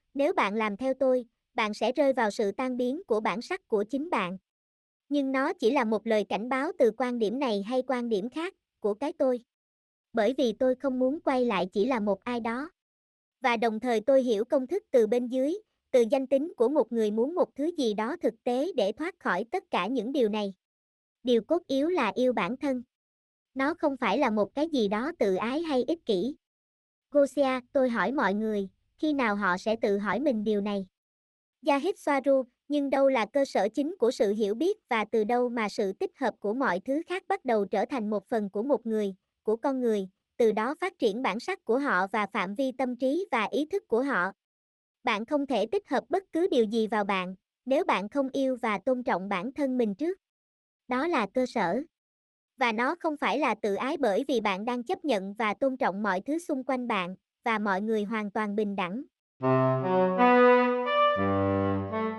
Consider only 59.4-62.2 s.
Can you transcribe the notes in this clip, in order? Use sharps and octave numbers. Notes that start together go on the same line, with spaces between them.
C3
F#3
B3
D5
G2
A3